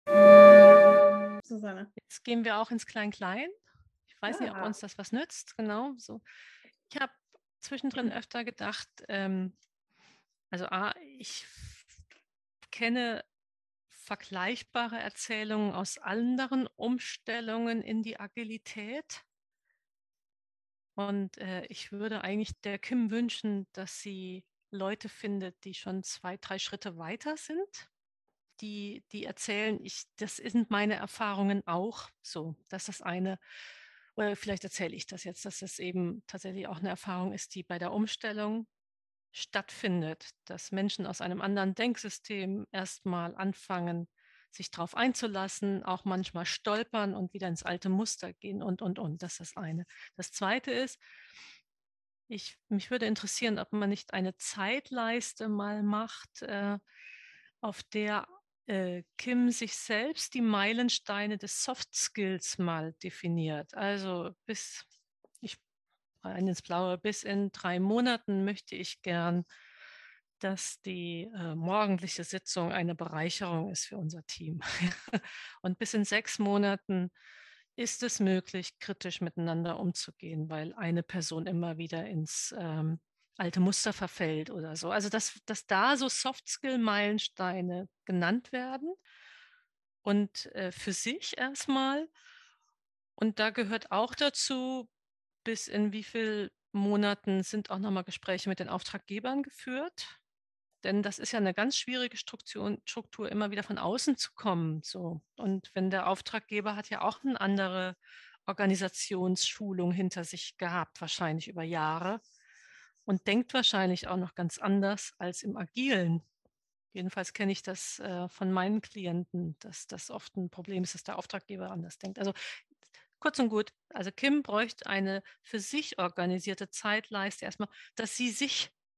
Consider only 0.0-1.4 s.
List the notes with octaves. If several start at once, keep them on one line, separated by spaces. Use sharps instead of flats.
G#3 D5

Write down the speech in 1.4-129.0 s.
Susanne. Jetzt gehen wir auch ins Klein-Klein. Ich weiß ja. nicht, ob uns das was nützt. Genau so. Ich habe zwischendrin öfter gedacht, ähm, also A, ich kenne vergleichbare Erzählungen aus anderen Umstellungen in die Agilität. Und äh, ich würde eigentlich der Kim wünschen, dass sie Leute findet, die schon zwei, drei Schritte weiter sind die, die erzählen, ich, das sind meine Erfahrungen auch so, dass das eine, oder vielleicht erzähle ich das jetzt, dass es eben tatsächlich auch eine Erfahrung ist, die bei der Umstellung stattfindet, dass Menschen aus einem anderen Denksystem erstmal anfangen, sich darauf einzulassen, auch manchmal stolpern und wieder ins alte Muster gehen und, und, und. Das ist das eine. Das zweite ist, ich, mich würde interessieren, ob man nicht eine Zeitleiste mal macht, äh, auf der äh, Kim sich selbst die Meilensteine des Soft Skills mal definiert. Also bis, ich rein ins Blaue, bis in drei Monaten möchte ich gern dass die äh, morgendliche Sitzung eine Bereicherung ist für unser Team. und bis in sechs Monaten ist es möglich, kritisch miteinander umzugehen, weil eine Person immer wieder ins ähm, alte Muster verfällt oder so. Also dass, dass da so Soft-Skill-Meilensteine genannt werden und äh, für sich erstmal. Und da gehört auch dazu, bis in wie vielen Monaten sind auch nochmal Gespräche mit den Auftraggebern geführt. Denn das ist ja eine ganz schwierige Struktur, Struktur, immer wieder von außen zu kommen. So. Und wenn der Auftraggeber hat ja auch eine andere Organisationsschulung hinter sich gehabt, wahrscheinlich über Jahre und denkt wahrscheinlich auch noch ganz anders als im Agilen. Jedenfalls kenne ich das äh, von meinen Klienten, dass das oft ein Problem ist, dass der Auftraggeber anders denkt. Also kurz und gut, also Kim bräuchte eine für sich organisierte Zeitleiste erstmal, dass sie sich,